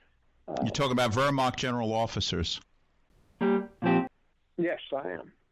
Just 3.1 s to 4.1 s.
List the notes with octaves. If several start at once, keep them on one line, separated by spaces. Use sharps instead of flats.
G3 A#3 G4
A#2 F3 C4 G4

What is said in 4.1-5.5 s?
Yes, I am.